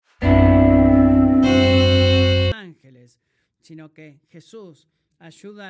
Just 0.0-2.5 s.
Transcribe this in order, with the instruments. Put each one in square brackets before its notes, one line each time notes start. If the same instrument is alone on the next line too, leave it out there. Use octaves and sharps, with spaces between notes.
[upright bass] A#1 F#2 [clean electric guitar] B3 D4 E4 [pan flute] C4
[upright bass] G#1 F#2 [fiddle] F#4 C5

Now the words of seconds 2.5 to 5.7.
ángeles, sino que Jesús ayuda